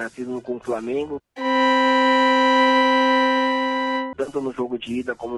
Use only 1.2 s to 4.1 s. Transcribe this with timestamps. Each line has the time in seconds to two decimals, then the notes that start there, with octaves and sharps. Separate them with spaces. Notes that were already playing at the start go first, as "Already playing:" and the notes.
1.41 C4 B5